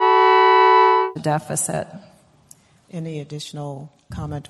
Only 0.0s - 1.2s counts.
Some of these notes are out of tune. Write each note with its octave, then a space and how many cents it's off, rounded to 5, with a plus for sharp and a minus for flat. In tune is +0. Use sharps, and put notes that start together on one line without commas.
F#4 +30 A4 -5 B5 +0